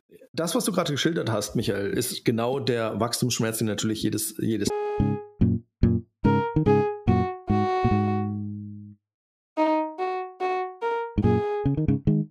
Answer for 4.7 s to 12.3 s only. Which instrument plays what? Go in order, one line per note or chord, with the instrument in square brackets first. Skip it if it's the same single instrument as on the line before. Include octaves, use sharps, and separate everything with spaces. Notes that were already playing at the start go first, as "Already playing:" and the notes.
Already playing: [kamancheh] G#4
[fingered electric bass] G#2 C#3
F#2 A#2
F#2 A#2
[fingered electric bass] G#2 C#3 [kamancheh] A#4
[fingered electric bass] D#3
[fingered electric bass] G#2 C#3 [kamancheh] G#4
[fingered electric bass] F#2 A#2 [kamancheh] F#4
[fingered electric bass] G#2 [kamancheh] F#4
[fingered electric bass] A#2
G#2
[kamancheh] D#4
F#4
F#4
A#4
[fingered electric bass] G#2
[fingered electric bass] F#2 A#2 [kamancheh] G#4
[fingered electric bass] C#3
D#3
G#2 C#3
D#3 G#3